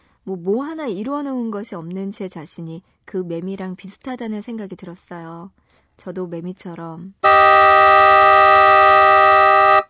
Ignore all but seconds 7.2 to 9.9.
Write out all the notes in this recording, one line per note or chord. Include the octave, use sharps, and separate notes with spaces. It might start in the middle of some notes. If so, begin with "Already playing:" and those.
G4 D#5 E6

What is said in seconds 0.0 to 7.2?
뭐, 뭐 하나 이루어 놓은 것이 없는 제 자신이 그 매미랑 비슷하다는 생각이 들었어요. 저도 매미처럼